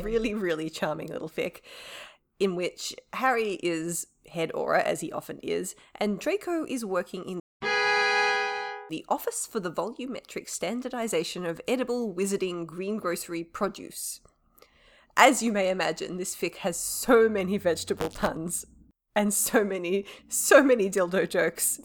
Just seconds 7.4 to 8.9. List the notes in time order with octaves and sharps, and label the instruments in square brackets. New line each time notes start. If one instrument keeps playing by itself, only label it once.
[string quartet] G#4 B4 G5 G#5